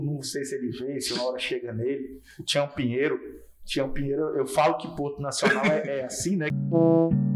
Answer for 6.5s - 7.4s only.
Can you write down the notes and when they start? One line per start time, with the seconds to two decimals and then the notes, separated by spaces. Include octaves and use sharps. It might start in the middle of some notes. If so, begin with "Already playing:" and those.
Already playing: C#3 G3 A#3
6.73 E3
7.11 C#3 G3 A#3